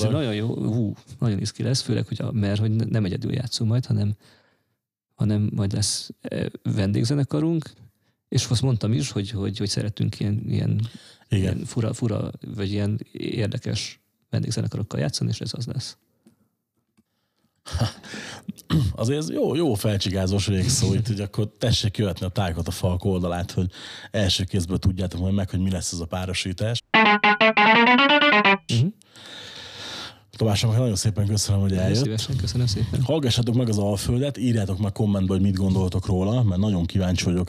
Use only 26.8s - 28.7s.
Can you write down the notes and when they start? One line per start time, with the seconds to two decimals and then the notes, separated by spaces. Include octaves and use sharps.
26.95 A3
27.06 G#3
27.24 G#3
27.41 A3
27.58 G#3
27.66 A3
27.76 A#3
27.87 B3
27.99 C#4
28.10 D4
28.22 D4
28.32 G#3
28.45 G3